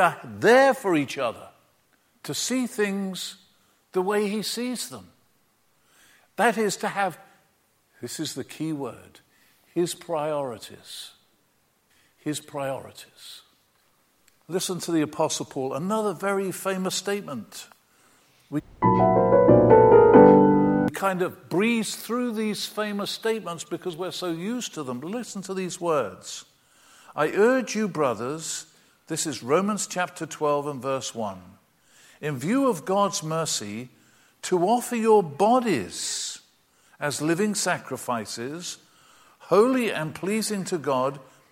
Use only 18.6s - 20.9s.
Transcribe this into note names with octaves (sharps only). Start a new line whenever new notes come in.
B1 A#2 F#3 A#3 A5 B5
E5 F#5
A#4 C5
B4 C#5
B1 A#2 F#3 A#3 C5 D5
A4 B4
G#4 A#4
D3 G3 B3 A4 B4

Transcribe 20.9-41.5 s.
kind of breeze through these famous statements because we're so used to them. Listen to these words. I urge you, brothers, this is Romans chapter 12 and verse 1, in view of God's mercy, to offer your bodies as living sacrifices holy and pleasing to God,